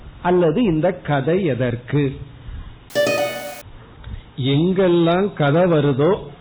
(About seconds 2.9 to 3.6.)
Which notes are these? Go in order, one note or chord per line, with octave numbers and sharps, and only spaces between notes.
D5
D#5
F#5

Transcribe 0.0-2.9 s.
அல்லது இந்த கதை எதற்கு?